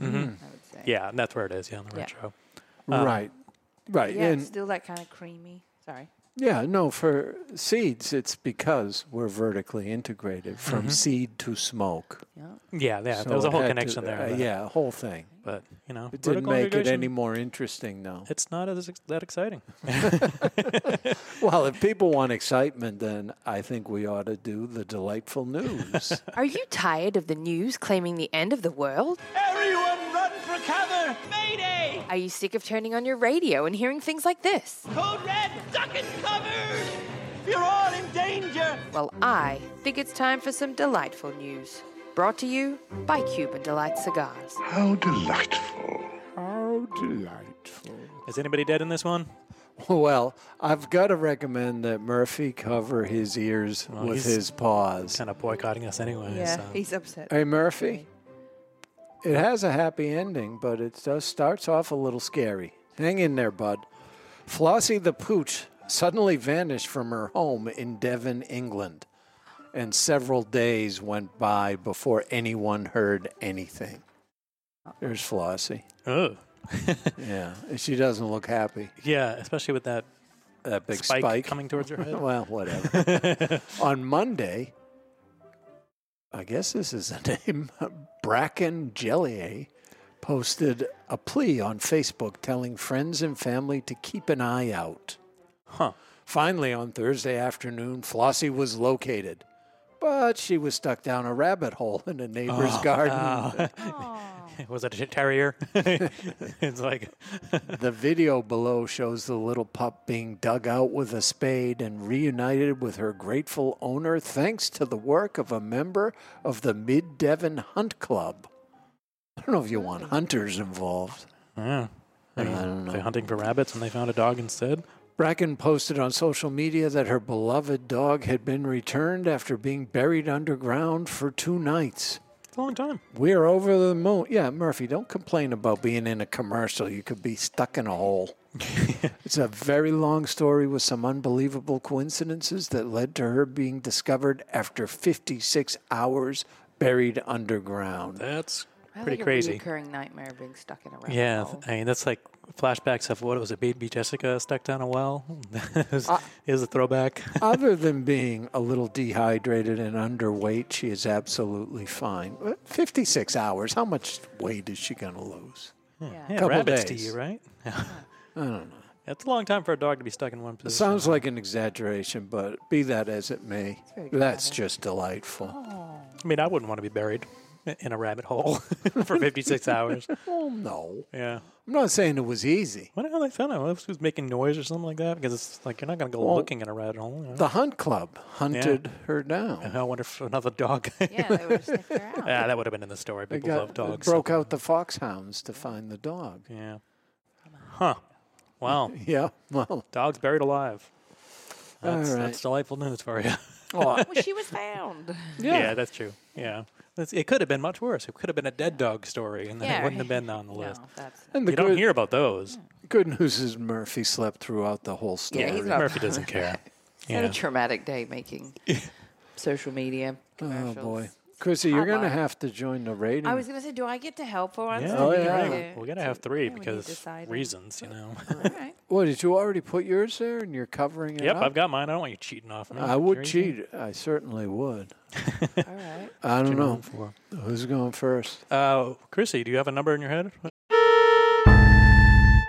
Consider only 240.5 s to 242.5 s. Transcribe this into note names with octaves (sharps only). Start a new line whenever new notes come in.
A4 A#4
F#1 B1 G#2 A5